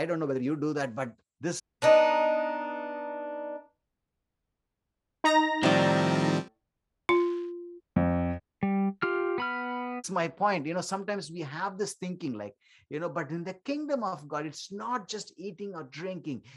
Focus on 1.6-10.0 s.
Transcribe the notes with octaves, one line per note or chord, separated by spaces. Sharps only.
B3 D4 D#4
D#4 A#5 A#6
A2 D#3 F3 G3 C4 D5
F4
F2
G3
F4 G4 F6
B3 B5 F6